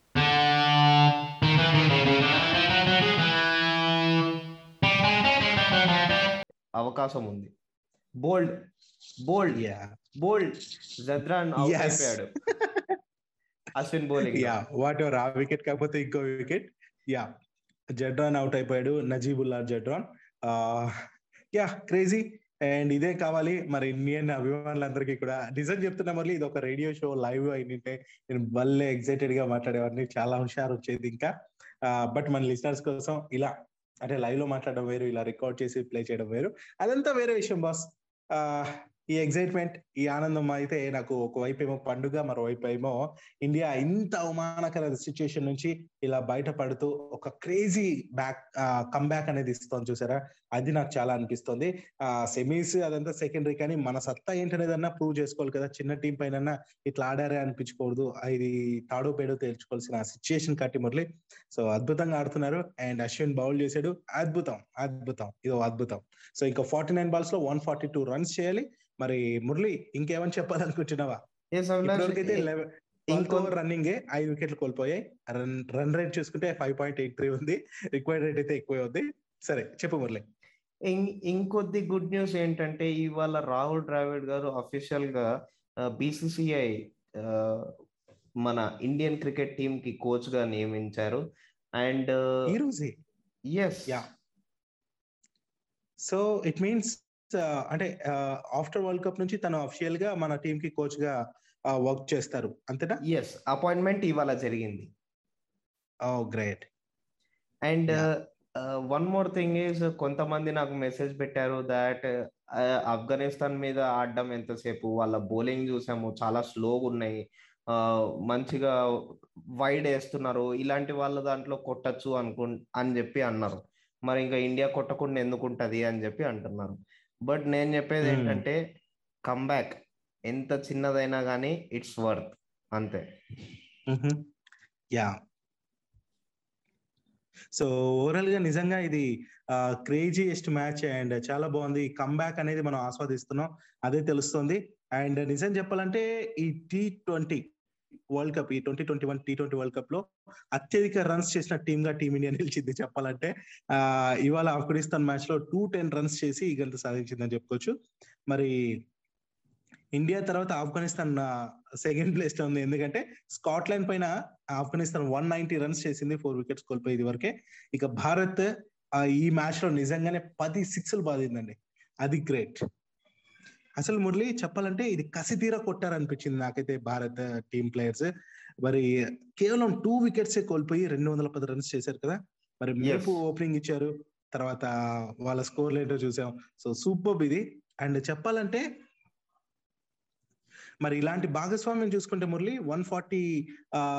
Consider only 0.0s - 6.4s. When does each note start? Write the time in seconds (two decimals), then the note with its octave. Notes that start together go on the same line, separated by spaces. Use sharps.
0.16 D3
1.43 D#3
1.58 E3
1.74 D#3
1.90 C#3
2.06 C#3
2.22 D3
2.32 D#3
2.39 E3
2.54 F3
2.70 F#3
2.87 F#3
3.02 G#3
3.18 E3
4.83 G3
5.04 G#3
5.24 C#4
5.41 G#3
5.57 G3
5.72 F#3
5.88 F3
6.10 G3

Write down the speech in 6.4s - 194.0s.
అవకాశం ఉంది. బోల్డ్ బోల్డ్ బోల్డ్ జద్రాన్ అయిపోయాడు. Ashwin bowling yeah what ever ఆ వికెట్ కాకపోతే ఇంకో వికెట్ యా జడ్రాన్ అవుట్ అయిపోయాడు. Najibullah Zadran yeah crazy and ఇదే కావాలి. మరి ఇండియన్ అభిమానులందరికీ కూడా. నిజం చెప్తున్నా మళ్ళీ ఇది ఒక రేడియో షో లైవ్ అయిందంటే నేను భలే ఎక్సైటెడ్గా మాట్లాడేవాడిని. చాలా హుషారు వచ్చేది ఇంకా. బట్ మన లిసనర్స్ కోసం ఇలా అంటే లైవ్లో మాట్లాడడం వేరు ఇలా రికార్డ్ చేసి ప్లే చేయడం వేరు. అదంతా వేరే విషయం బాస్. ఈ ఎగ్జైట్మెంట్ ఈ ఆనందం అయితే నాకు ఒకవైపు ఏమో పండుగ మరోవైపు ఏమో ఇండియా ఇంత అవమానకర సిచ్యుయేషన్ నుంచి ఇలా బయటపడుతూ ఒక క్రేజీ బ్యాక్ కమ్బ్యాక్ అనేది ఇస్తుంది చూసారా? అది నాకు చాలా అనిపిస్తుంది. ఆ సెమీస్ అదంతా సెకండరీ కానీ మన సత్తా ఏంటనేదన్నా ప్రూవ్ చేసుకోవాలి కదా. చిన్న టీం పైన ఇట్లా ఆడారే అనిపించకూడదు. ఇది తాడో పేడో తేల్చుకోవాల్సిన సిచ్యుయేషన్ కట్టి మురళి. సో అద్భుతంగా ఆడుతున్నారు. అండ్ అశ్విన్ బౌల్ చేశాడు. అద్భుతం అద్భుతం ఇదో అద్భుతం. సో ఇంకా ఫార్టీ నైన్ బాల్స్లో వన్ ఫార్టీ టూ రన్స్ చేయాలి. మరి మురళి ఇంకేమని చెప్పాలనుకుంటున్నావా? ఇంకో రన్నింగ్ ఐదు వికెట్లు కోల్పోయాయి. రన్ రన్ రేట్ చూసుకుంటే ఫైవ్ పాయింట్ ఎయిట్ త్రీ ఉంది. రిక్వైర్డ్ రేట్ అయితే ఎక్కువ ఉంది. సరే చెప్పు మురళి. ఇంకొద్ది గుడ్ న్యూస్ ఏంటంటే ఇవాళ రాహుల్ ద్రావిడ్ గారు అఫీషియల్గా బీసీసీఐ మన ఇండియన్ క్రికెట్ టీమ్కి కోచ్గా నియమించారు. అండ్ ఈ రోజే? Yes yeah. So it means అంటే ఆఫ్టర్ వరల్డ్ కప్ నుంచి తను అఫిషియల్గా మన టీం కి కోచ్గా వర్క్ చేస్తారు. అంతేనా? ఎస్ అపాయింట్మెంట్ ఇవాళ జరిగింది. ఓ great. And one more thing is కొంతమంది నాకు మెసేజ్ పెట్టారు దాట్ ఆఫ్ఘనిస్తాన్ మీద ఆడడం ఎంతసేపు వాళ్ళ బౌలింగ్ చూసాము చాలా స్లోగా ఉన్నాయి. మంచిగా వైడ్ వేస్తున్నారు. ఇలాంటి వాళ్ళ దాంట్లో కొట్టచ్చు అనుకు అని చెప్పి అన్నారు. మరి ఇంకా ఇండియా కొట్టకుండా ఎందుకుంటది అని చెప్పి అంటున్నారు. బట్ నేను చెప్పేది ఏంటంటే కమ్బ్యాక్ ఎంత చిన్నదైనా కానీ ఇట్స్ వర్త్ అంతే. యా సో ఓవరాల్గా నిజంగా ఇది క్రేజీయెస్ట్ మ్యాచ్ అండ్ చాలా బాగుంది. కమ్బ్యాక్ అనేది మనం ఆస్వాదిస్తున్నాం. అదే తెలుస్తుంది. అండ్ నిజం చెప్పాలంటే ఈ టీ ట్వంటీ వరల్డ్ కప్ ఈ twenty twenty one T twenty world కప్లో అత్యధిక రన్స్ చేసిన టీమ్గా టీమిండియా నిలిచింది చెప్పాలంటే. ఆ ఇవాళ ఆఫ్ఘనిస్తాన్ మ్యాచ్లో టూ టెన్ రన్స్ చేసి ఈ గంట సాధించిందని చెప్పుకోవచ్చు. మరి ఇండియా తర్వాత ఆఫ్ఘనిస్తాన్ సెకండ్ ప్లేస్లో ఉంది. ఎందుకంటే స్కాట్లాండ్ పైన ఆఫ్ఘనిస్తాన్ వన్ నైన్టీ రన్స్ చేసింది ఫోర్ వికెట్స్ కోల్పోయేది వరకే. ఇక భారత్ ఈ మ్యాచ్లో నిజంగానే పది సిక్స్లు బాధిందండి అది గ్రేట్ అసలు మురళి చెప్పాలంటే ఇది కసి తీరా కొట్టారనిపించింది నాకైతే భారత్ టీమ్ ప్లేయర్స్ మరి కేవలం టూ వికెట్స్ కోల్పోయి రెండు వందల పది రన్స్ చేశారు కదా? మరి మేపు ఓపెనింగ్ ఇచ్చారు తర్వాత వాళ్ళ స్కోర్ ఏంటో చూసాం. సో సూపర్ ఇది. అండ్ చెప్పాలంటే మరి ఇలాంటి భాగస్వామ్యం చూసుకుంటే మురళి వన్ ఫార్టీ